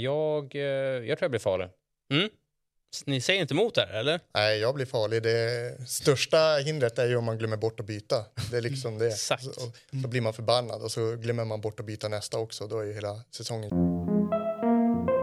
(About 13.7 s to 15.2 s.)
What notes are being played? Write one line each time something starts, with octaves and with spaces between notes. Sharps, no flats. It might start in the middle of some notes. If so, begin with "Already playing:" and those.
F2
G#3
E5
A#3
F2
C5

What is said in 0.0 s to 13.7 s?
jag, eh, jag tror jag blir farlig. Mm. Ni säger inte emot där, eller? Nej, jag blir farlig. Det största hindret är ju om man glömmer bort att byta. Det är liksom det. Exakt. Så, då blir man förbannad och så glömmer man bort att byta nästa också. Då är ju hela säsongen